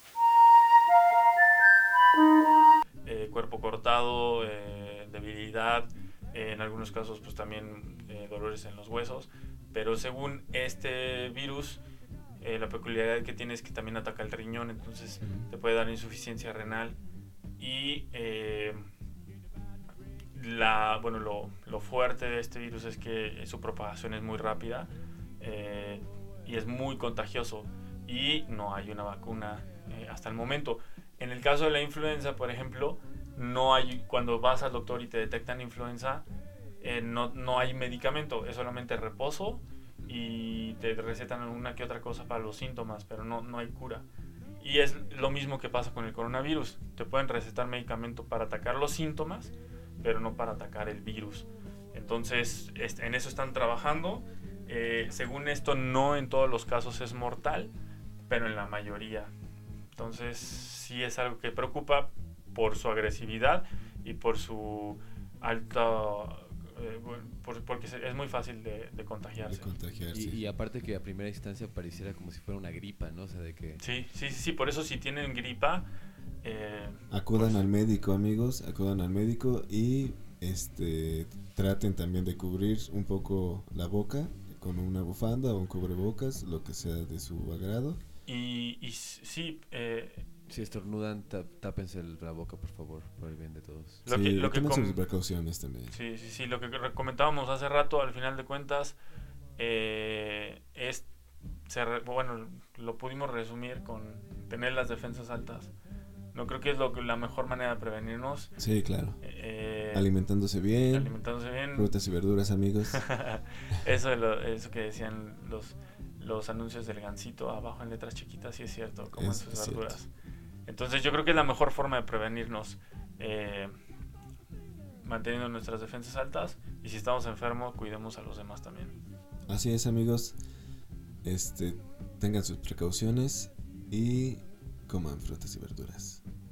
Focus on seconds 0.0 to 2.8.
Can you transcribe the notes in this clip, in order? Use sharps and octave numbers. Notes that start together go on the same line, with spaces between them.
A#5
F5
A#5
A6
G6
B5
D#4
A#5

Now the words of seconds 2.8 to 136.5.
eh, cuerpo cortado, debilidad, en algunos casos pues también dolores en los huesos, pero según este virus, la peculiaridad que tiene es que también ataca el riñón, entonces te puede dar insuficiencia renal y la, bueno, lo, lo, fuerte de este virus es que su propagación es muy rápida eh, y es muy contagioso y no hay una vacuna eh, hasta el momento. En el caso de la influenza, por ejemplo, no hay, cuando vas al doctor y te detectan influenza, eh, no, no, hay medicamento, es solamente reposo y te recetan alguna que otra cosa para los síntomas, pero no, no hay cura. Y es lo mismo que pasa con el coronavirus. Te pueden recetar medicamento para atacar los síntomas, pero no para atacar el virus. Entonces, en eso están trabajando. Eh, según esto, no en todos los casos es mortal, pero en la mayoría. Entonces, sí es algo que preocupa por su agresividad y por su alta eh, porque es muy fácil de, contagiarse. Y, aparte que a primera instancia pareciera como si fuera una gripa, ¿no? O sea, de que... Sí, sí, sí, por eso si tienen gripa... Eh, acudan pues al médico, amigos, acudan al médico y este traten también de cubrir un poco la boca con una bufanda o un cubrebocas, lo que sea de su agrado. Y, y sí, eh, si estornudan, tápense la boca, por favor, por el bien de todos. Lo que, lo que sus precauciones también. Sí, sí, sí. Lo que comentábamos hace rato, al final de cuentas, eh, es. bueno, lo pudimos resumir con tener las defensas altas. No creo que es lo que, la mejor manera de prevenirnos. Sí, claro. Eh, alimentándose bien. Alimentándose bien. Frutas y verduras, amigos. eso, eso que decían los, los anuncios del gancito abajo en letras chiquitas, sí es cierto, como sus verduras. Entonces yo creo que es la mejor forma de prevenirnos. Eh, manteniendo nuestras defensas altas y si estamos enfermos cuidemos a los demás también. Así es amigos, este, tengan sus precauciones y coman frutas y verduras.